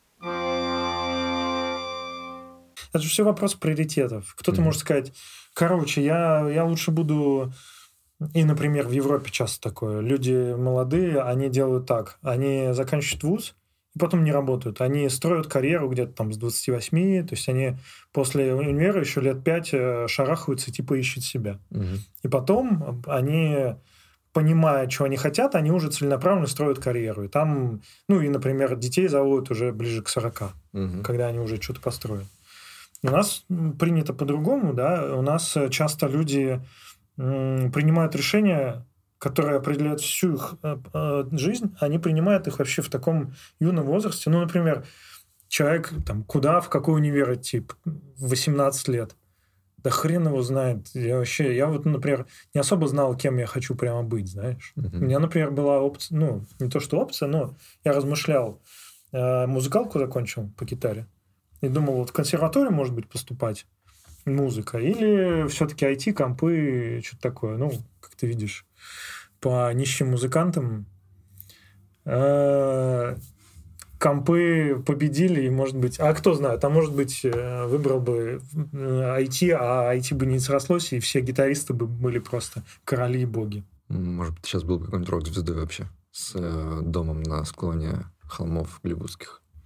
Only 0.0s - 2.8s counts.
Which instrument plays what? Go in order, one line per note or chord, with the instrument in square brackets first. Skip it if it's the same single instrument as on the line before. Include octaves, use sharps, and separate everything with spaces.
[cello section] F2 C4 [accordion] F3 [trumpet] D6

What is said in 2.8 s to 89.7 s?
это же все вопрос приоритетов. Кто-то mm-hmm. может сказать, короче, я, я лучше буду... И, например, в Европе часто такое. Люди молодые, они делают так. Они заканчивают вуз, и потом не работают. Они строят карьеру где-то там с 28, то есть они после универа еще лет 5 э, шарахаются, типа ищут себя. Угу. И потом они понимая, что они хотят, они уже целенаправленно строят карьеру. И там, ну и, например, детей заводят уже ближе к 40, угу. когда они уже что-то построят. У нас принято по-другому, да, у нас часто люди принимают решения, которые определяют всю их э, э, жизнь, они принимают их вообще в таком юном возрасте. Ну, например, человек там куда, в какой универ идти, 18 лет. Да хрен его знает. Я вообще, я вот, например, не особо знал, кем я хочу прямо быть, знаешь. Uh-huh. У меня, например, была опция, ну, не то что опция, но я размышлял. Э, музыкалку закончил по гитаре. И думал, вот в консерваторию, может быть, поступать музыка. Или все-таки IT, компы, что-то такое. Ну, как ты видишь, по нищим музыкантам э, компы победили, и, может быть... А кто знает, а может быть, э, выбрал бы IT, э, а IT бы не срослось, и все гитаристы бы были просто короли и боги. Может быть, сейчас был бы какой-нибудь рок-звездой вообще с э, домом на склоне холмов голливудских.